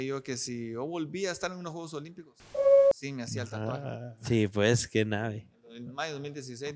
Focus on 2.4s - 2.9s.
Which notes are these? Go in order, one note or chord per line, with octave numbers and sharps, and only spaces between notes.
C#5